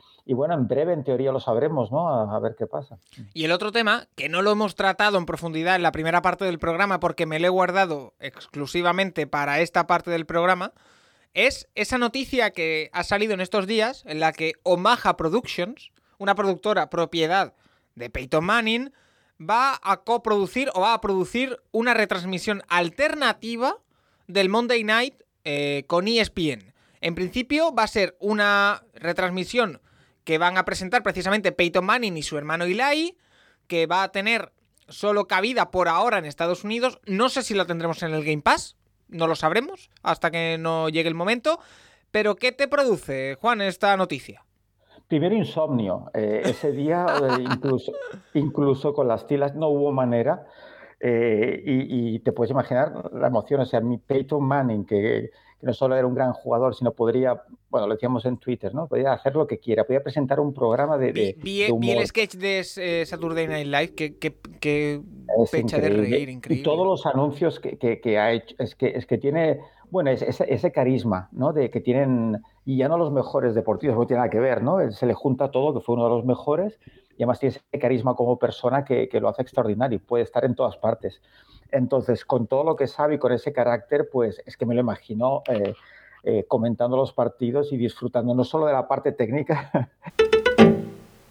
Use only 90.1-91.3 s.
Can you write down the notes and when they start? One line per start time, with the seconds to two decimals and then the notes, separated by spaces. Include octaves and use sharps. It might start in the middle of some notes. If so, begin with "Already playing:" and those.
90.19 A4
90.33 A4
90.46 B4
90.59 A2 E3 G3 G4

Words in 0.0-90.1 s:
y bueno, en breve, en teoría, lo sabremos, ¿no? A, ver qué pasa. Y el otro tema, que no lo hemos tratado en profundidad en la primera parte del programa porque me lo he guardado exclusivamente para esta parte del programa, es esa noticia que ha salido en estos días en la que Omaha Productions, una productora propiedad de Peyton Manning, va a coproducir o va a producir una retransmisión alternativa del Monday Night eh, con ESPN. En principio va a ser una retransmisión que van a presentar precisamente Peyton Manning y su hermano Eli, que va a tener solo cabida por ahora en Estados Unidos. No sé si lo tendremos en el Game Pass, no lo sabremos hasta que no llegue el momento. Pero ¿qué te produce, Juan, esta noticia? Primero insomnio. Eh, ese día, eh, incluso, incluso con las tilas no hubo manera. Eh, y, y, te puedes imaginar la emoción, o sea, mi Peyton Manning, que, que, no solo era un gran jugador, sino podría, bueno, lo decíamos en Twitter, ¿no? Podría hacer lo que quiera, podía presentar un programa de, de, vi, vi el sketch de eh, Saturday Night Live, que, que, que fecha de reír, increíble. Y todos los anuncios que, que, ha hecho, es que, es que tiene, bueno, ese, ese, carisma, ¿no? De que tienen, y ya no los mejores deportivos, no tiene nada que ver, ¿no? Se le junta todo, que fue uno de los mejores, y además tiene ese carisma como persona que, que, lo hace extraordinario, puede estar en todas partes. Entonces, con todo lo que sabe y con ese carácter, pues es que me lo imagino eh, eh, comentando los partidos y disfrutando no solo de la parte técnica,